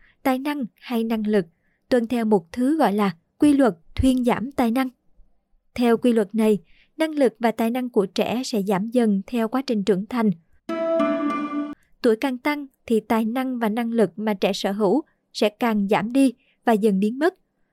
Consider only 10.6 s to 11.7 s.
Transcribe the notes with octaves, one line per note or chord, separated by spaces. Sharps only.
E4
D4
D4